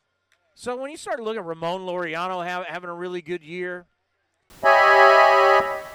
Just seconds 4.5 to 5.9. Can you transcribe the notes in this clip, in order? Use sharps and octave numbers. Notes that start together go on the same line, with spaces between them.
G4 C#5 D#5 E5 G#5 B5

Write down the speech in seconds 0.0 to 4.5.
So when you start looking at Ramon Laureano having a really good year,